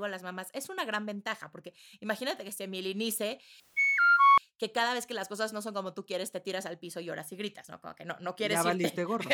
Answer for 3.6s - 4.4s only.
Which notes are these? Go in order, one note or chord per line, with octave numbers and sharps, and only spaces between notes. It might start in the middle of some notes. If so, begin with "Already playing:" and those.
C#7
F6
C#6